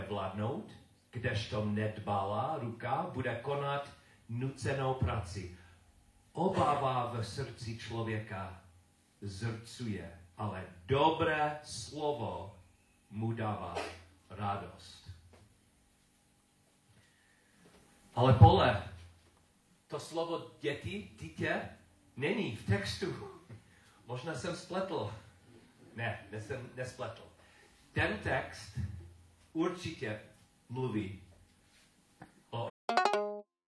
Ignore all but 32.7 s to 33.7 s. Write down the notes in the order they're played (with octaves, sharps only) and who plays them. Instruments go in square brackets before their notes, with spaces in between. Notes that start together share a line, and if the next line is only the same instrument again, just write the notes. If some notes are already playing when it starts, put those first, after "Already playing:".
[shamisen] A#3
F#4
G#4
G#3